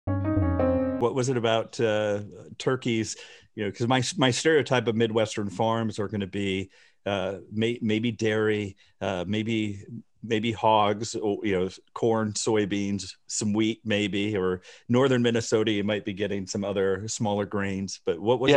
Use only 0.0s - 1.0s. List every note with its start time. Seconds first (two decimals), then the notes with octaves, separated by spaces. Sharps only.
0.07 G2 C#4
0.24 D#4
0.37 G2
0.42 F2 C#4
0.59 C4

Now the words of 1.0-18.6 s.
What was it about uh, turkeys? You know, because my my stereotype of Midwestern farms are going to be uh, may, maybe dairy, uh, maybe maybe hogs, or, you know, corn, soybeans, some wheat, maybe, or northern Minnesota, you might be getting some other smaller grains. But what was yeah.